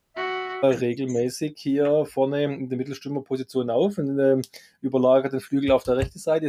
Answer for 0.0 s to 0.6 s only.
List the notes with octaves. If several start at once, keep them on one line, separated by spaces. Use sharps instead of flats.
F#4 E5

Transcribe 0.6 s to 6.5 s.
regelmäßig hier vorne in der Mittelstürmerposition auf und ähm, überlagert den Flügel auf der rechten Seite.